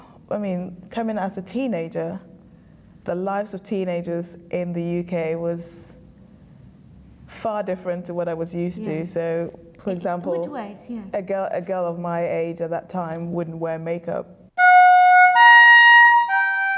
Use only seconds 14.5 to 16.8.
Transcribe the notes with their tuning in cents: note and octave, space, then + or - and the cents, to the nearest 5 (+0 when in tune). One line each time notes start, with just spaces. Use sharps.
F#5 -30
A#5 +25
G5 -10